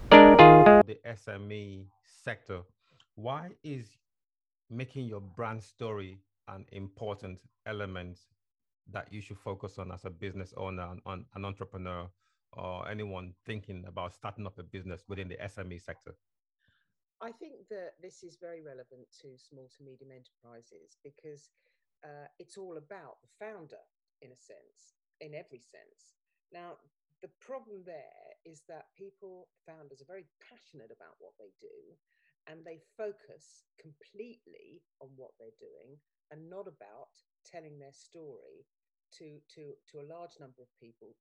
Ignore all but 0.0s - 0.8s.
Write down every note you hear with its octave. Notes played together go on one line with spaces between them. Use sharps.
G#3 D4 A#4 D5
D#3 F4 G#4
G#3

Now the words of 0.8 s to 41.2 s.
the SME sector, why is making your brand story an important element that you should focus on as a business owner, on an entrepreneur, or anyone thinking about starting up a business within the SME sector? I think that this is very relevant to small to medium enterprises because uh, it's all about the founder, in a sense, in every sense. Now, the problem there is that people, founders, are very passionate about what they do and they focus completely on what they're doing and not about telling their story to, to, to a large number of people